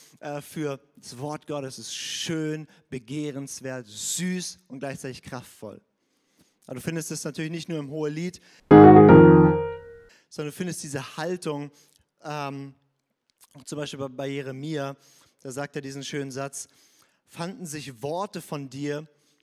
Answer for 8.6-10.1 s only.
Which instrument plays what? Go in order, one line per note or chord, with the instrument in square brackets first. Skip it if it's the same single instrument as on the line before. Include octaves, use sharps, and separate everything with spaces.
[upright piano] G#2 D#3 G#4
F#4
G#4
F2 D#3 A#4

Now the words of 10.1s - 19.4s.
sondern du findest diese Haltung, ähm, zum Beispiel bei, bei Jeremia, da sagt er diesen schönen Satz, fanden sich Worte von dir,